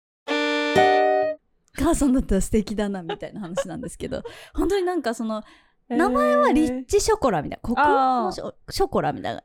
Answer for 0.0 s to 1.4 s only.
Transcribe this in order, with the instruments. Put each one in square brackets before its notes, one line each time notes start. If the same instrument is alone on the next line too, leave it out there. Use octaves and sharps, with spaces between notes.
[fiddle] D4 A#4
[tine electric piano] G4 F#5 [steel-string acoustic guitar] D#5